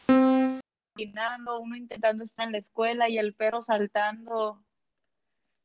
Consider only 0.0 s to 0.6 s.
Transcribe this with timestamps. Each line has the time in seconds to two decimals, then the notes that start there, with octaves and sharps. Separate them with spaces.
0.09 C4